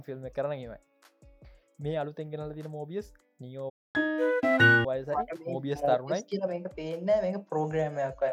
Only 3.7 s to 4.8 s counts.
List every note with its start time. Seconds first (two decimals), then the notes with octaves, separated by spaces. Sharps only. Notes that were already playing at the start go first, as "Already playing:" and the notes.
3.95 D#4 G#6
4.19 B4
4.43 C4 E5
4.59 A#2 F#6 A#6 F7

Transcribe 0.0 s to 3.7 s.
ෆිල්ම් කරන ඒවයි මේ අලුතෙන් ගෙනල තින මෝබියස් නියෝ